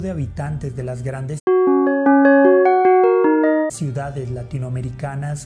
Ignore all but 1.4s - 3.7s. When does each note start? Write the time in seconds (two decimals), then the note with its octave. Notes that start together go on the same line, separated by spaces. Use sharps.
1.47 F#4
1.67 C#4
1.87 C#5
2.06 C#4
2.25 C#5
2.45 F#4
2.65 F#5
2.85 F#4
3.04 A#4
3.24 D#4
3.44 D#5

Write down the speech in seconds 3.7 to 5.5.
ciudades latinoamericanas